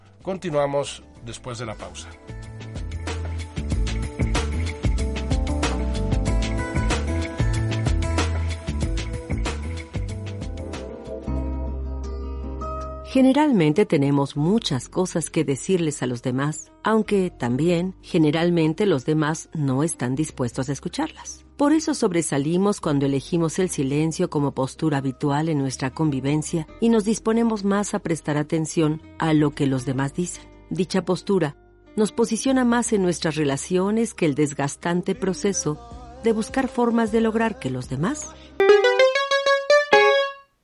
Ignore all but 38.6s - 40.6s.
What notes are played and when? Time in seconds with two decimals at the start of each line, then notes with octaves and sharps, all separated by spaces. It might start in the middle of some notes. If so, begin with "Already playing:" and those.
Already playing: G4
38.69 G#4
38.84 B4
38.99 C5
39.15 C#5
39.31 C#5
39.46 C#5
39.70 D5
39.93 G#4 C#5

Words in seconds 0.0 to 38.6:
Continuamos después de la pausa. Generalmente tenemos muchas cosas que decirles a los demás, aunque también generalmente los demás no están dispuestos a escucharlas. Por eso sobresalimos cuando elegimos el silencio como postura habitual en nuestra convivencia y nos disponemos más a prestar atención a lo que los demás dicen. Dicha postura nos posiciona más en nuestras relaciones que el desgastante proceso de buscar formas de lograr que los demás